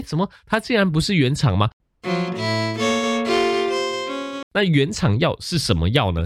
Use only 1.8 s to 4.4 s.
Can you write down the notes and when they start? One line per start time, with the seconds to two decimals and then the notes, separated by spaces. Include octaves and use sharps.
2.04 F3 F#3
2.36 A2 E4
2.79 A#3 A4 C#5
3.25 F4 G4 A4
3.69 C5
4.07 C#4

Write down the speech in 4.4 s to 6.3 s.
那原厂药是什么药呢？